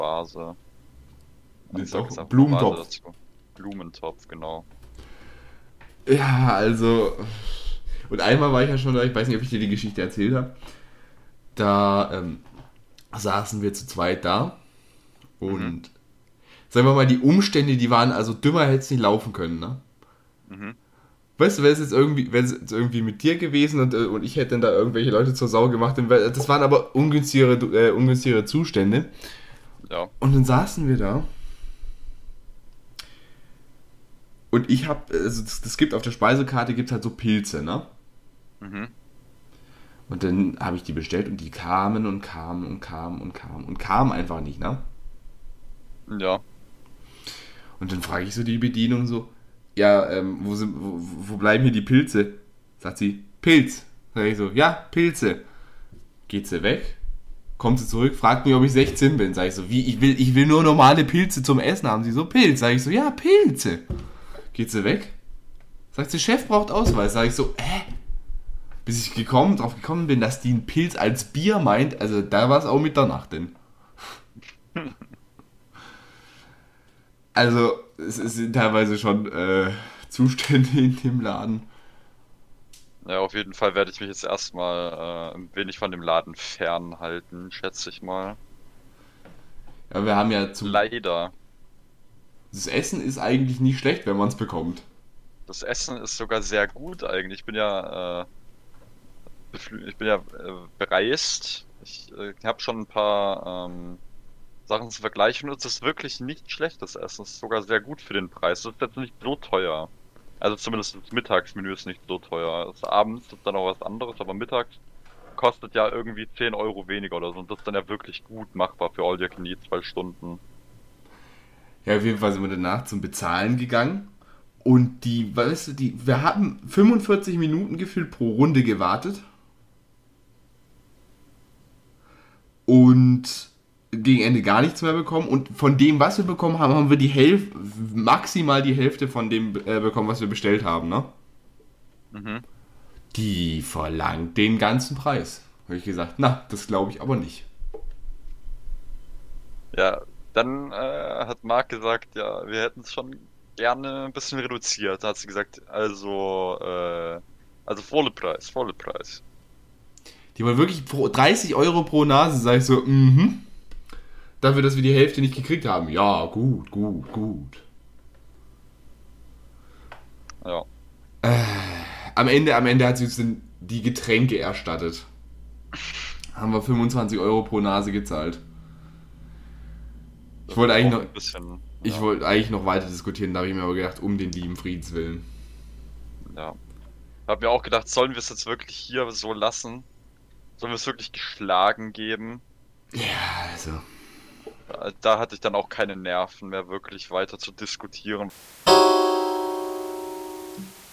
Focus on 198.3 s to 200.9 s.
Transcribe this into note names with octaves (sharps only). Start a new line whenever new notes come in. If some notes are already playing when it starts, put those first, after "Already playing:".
D#4 E4 F#4 G4 C5 C#5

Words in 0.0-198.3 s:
Vase. Ich sag jetzt Blumentopf. Dazu. Blumentopf, genau. Ja, also. Und einmal war ich ja schon da, ich weiß nicht, ob ich dir die Geschichte erzählt habe. Da ähm, saßen wir zu zweit da und mhm. sagen wir mal, die Umstände, die waren, also dümmer hätte es nicht laufen können, ne? Mhm. Weißt du, wäre es jetzt irgendwie, wäre es jetzt irgendwie mit dir gewesen und, äh, und ich hätte dann da irgendwelche Leute zur Sau gemacht, das waren aber ungünstigere, äh, ungünstigere Zustände. Ja. Und dann saßen wir da. Und ich habe, also das, das, gibt auf der Speisekarte gibt halt so Pilze, ne? Mhm. Und dann habe ich die bestellt und die kamen und kamen und kamen und kamen und kamen einfach nicht, ne? Ja. Und dann frage ich so die Bedienung so, ja, ähm, wo, sind, wo, wo bleiben hier die Pilze? Sagt sie, Pilz. Sag ich so, ja, Pilze. Geht sie weg, kommt sie zurück, fragt mich, ob ich 16 bin. Sag ich so, wie, ich will, ich will nur normale Pilze zum Essen haben. Sie so, Pilz. Sag ich so, ja, Pilze. Geht sie weg, sagt sie, Chef braucht Ausweis. Sag ich so, hä? Bis ich gekommen, drauf gekommen bin, dass die einen Pilz als Bier meint, also da war es auch Mitternacht denn. Also, es, sind teilweise schon äh, Zustände in dem Laden. Ja, auf jeden Fall werde ich mich jetzt erstmal äh, ein wenig von dem Laden fernhalten, schätze ich mal. Ja, wir haben ja zu. Leider. Das Essen ist eigentlich nicht schlecht, wenn man es bekommt. Das Essen ist sogar sehr gut eigentlich. Ich bin ja, äh, ich bin ja äh, bereist. Ich äh, habe schon ein paar ähm, Sachen zu vergleichen und es ist wirklich nicht schlechtes Essen. Es ist sogar sehr gut für den Preis. Es ist jetzt nicht so teuer. Also zumindest das Mittagsmenü ist nicht so teuer. Das abends ist dann auch was anderes, aber mittags kostet ja irgendwie 10 Euro weniger oder so. Und das ist dann ja wirklich gut machbar für All You Can zwei Stunden. Ja, auf jeden Fall sind wir danach zum Bezahlen gegangen. Und die, weißt du, die, wir hatten 45 Minuten gefühlt pro Runde gewartet. Und gegen Ende gar nichts mehr bekommen und von dem, was wir bekommen haben, haben wir die Hälfte, maximal die Hälfte von dem äh, bekommen, was wir bestellt haben, ne? Mhm. Die verlangt den ganzen Preis. Habe ich gesagt, na, das glaube ich aber nicht. Ja, dann äh, hat Marc gesagt, ja, wir hätten es schon gerne ein bisschen reduziert. Da hat sie gesagt, also, äh, also volle Preis, volle Preis. Die wollen wirklich 30 Euro pro Nase, sag ich so, mhm dafür, dass wir die Hälfte nicht gekriegt haben. Ja, gut, gut, gut. Ja. Äh, am Ende, am Ende hat sie uns die Getränke erstattet. Haben wir 25 Euro pro Nase gezahlt. Ich wollte eigentlich noch, bisschen, ja. ich wollte eigentlich noch weiter diskutieren, da habe ich mir aber gedacht, um den lieben Friedenswillen. Ja. Ich habe mir auch gedacht, sollen wir es jetzt wirklich hier so lassen? Sollen wir es wirklich geschlagen geben? Ja, also da hatte ich dann auch keine Nerven mehr wirklich weiter zu diskutieren,